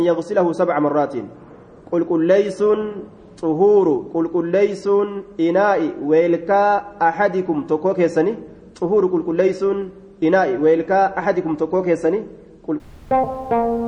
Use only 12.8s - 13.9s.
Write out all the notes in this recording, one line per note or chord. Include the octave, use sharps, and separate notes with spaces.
C4
A#3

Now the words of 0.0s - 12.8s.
يغسله سبع مرات قل قل ليس احدكم تكوك يسني طهور قل قل ليس اناء ويلكا احدكم تكوك يسني قل